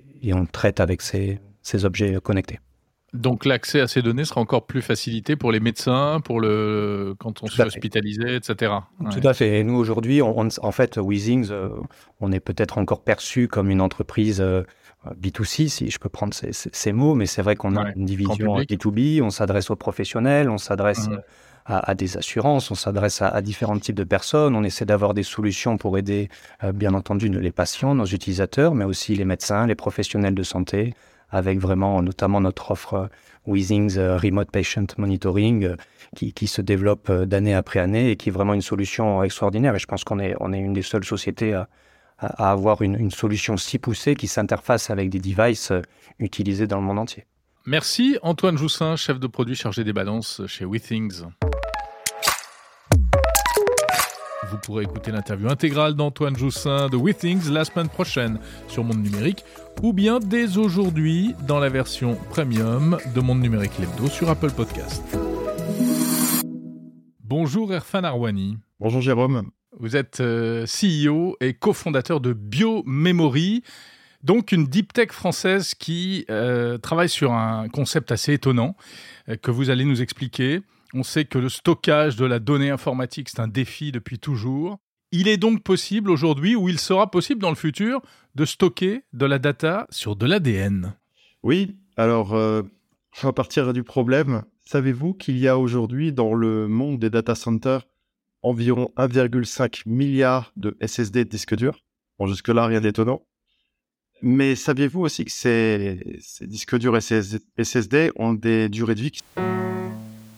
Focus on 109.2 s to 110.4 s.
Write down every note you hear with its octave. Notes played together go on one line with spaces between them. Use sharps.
A2 F#3